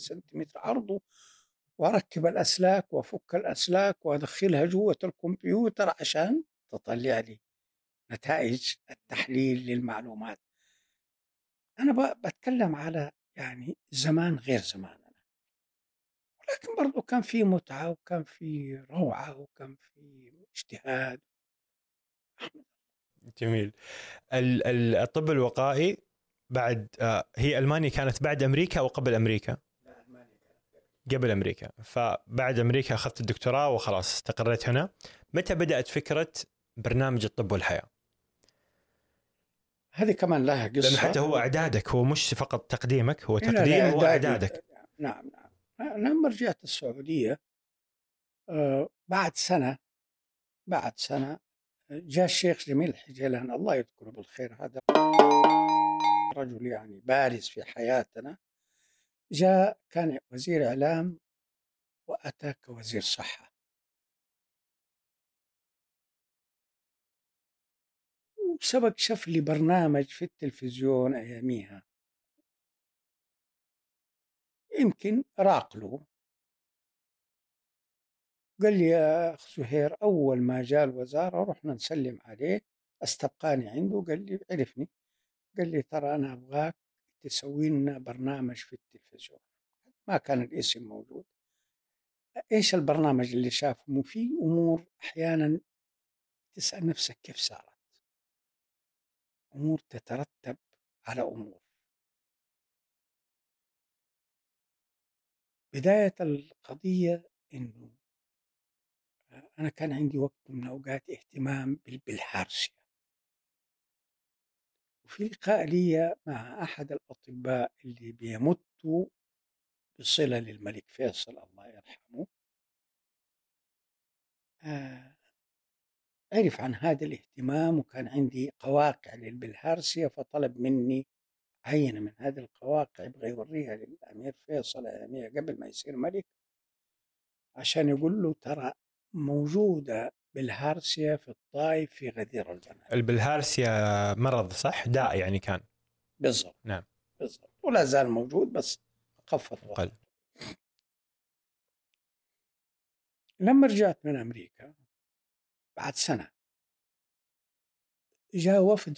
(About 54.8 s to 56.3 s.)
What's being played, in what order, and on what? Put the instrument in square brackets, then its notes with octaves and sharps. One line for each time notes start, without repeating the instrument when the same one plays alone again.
[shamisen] D3
[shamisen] D#3 [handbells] A#5
[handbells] G#5
[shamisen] D3
[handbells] A#5
[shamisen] D#3
[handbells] G#5
A#5
A#5
G#5